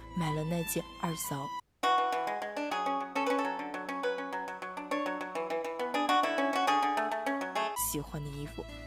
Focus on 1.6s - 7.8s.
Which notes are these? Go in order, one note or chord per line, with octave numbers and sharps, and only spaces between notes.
E3 F#4
E3
E3
G#3
G#3
D4
F#3 G#4
C#4
F#3
C#4 A4
C#4 B4
A4
F#3
D3
F#3
C#4
F#3 B4
C#4
F#3
F#3
F#3
D4
D4 C#5
F#3
F#3
E3
E3
E3
B3
D4 G#4
D4 F#4
D3 E4
C#4
C#4 F#4
D3 G#4
D3
A3
A3
C#4
F#3
A3 G#4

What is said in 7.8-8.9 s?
喜欢的衣服，